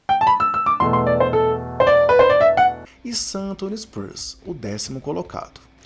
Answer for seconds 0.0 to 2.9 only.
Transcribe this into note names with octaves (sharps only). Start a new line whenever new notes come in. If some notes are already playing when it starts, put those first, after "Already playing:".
G5
A5
B5
E6
E6
D6
E2 B2 A3 C6
C6
D5
C5
A4
C5
D5
B4
C5
D5
E5
F#5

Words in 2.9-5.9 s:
e San Antonio Spurs, o décimo colocado.